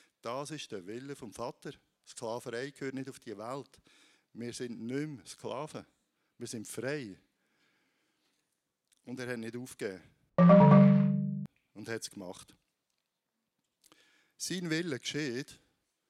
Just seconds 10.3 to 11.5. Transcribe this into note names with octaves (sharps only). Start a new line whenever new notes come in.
F3
G3
D3
G3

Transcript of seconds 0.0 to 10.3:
das ist der Wille vom Vater. Sklaverei gehört nicht auf die Welt. Wir sind nicht mehr Sklaven. Wir sind frei. Und er hat nicht aufgegeben